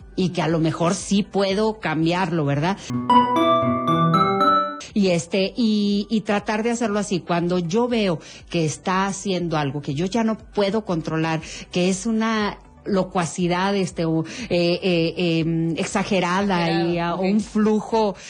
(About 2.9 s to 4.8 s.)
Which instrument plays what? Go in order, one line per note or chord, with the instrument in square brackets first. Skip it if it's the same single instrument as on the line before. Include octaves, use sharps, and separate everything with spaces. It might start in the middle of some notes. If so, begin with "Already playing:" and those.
Already playing: [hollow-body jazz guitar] B2
[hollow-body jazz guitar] B3 [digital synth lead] B5
[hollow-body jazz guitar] E4 [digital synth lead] D6
[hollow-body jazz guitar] B2
[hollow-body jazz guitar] E3 [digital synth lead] D6
[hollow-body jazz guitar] G3 [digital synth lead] E6
[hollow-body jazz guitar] D4 [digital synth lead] E6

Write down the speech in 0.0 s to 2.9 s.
y que a lo mejor sí puedo cambiarlo, ¿verdad?